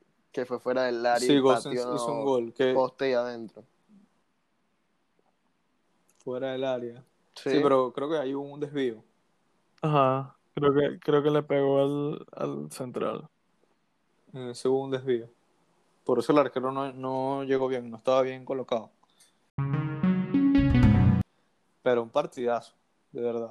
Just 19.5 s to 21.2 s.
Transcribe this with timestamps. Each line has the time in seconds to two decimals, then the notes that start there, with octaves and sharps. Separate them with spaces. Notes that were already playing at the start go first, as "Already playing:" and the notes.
19.58 C#3
19.73 D#3
20.03 F#3
20.34 C#4
20.55 C#3 C#4
20.70 B2 B3
20.83 G#2
20.94 F#2 B2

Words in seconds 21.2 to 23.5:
Pero un partidazo, de verdad.